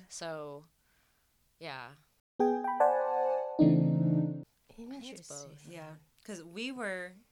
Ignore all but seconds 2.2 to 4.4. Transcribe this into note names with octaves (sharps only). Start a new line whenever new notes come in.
B3 G#4 G5 G#5
G5 B5
C5 D5 F#5 G#5 A5
C#3 E3 A3 C4 D4 D#4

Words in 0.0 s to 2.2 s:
So, yeah,